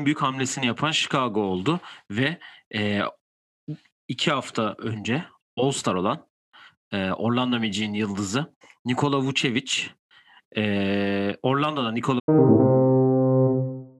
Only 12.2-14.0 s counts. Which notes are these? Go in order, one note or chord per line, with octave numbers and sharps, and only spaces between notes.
D#3
C3
A2
C3